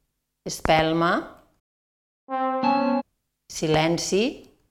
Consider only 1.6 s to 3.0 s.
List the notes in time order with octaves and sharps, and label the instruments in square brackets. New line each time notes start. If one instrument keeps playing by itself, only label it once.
[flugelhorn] C4
[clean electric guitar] B3 G#5 A5 [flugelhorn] C#4